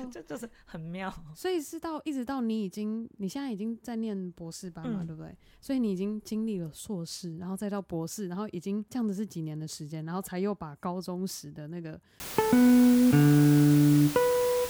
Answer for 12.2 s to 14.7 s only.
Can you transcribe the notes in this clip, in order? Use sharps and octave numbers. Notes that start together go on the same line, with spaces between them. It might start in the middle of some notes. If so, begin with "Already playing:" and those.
A4
B3
D3
B4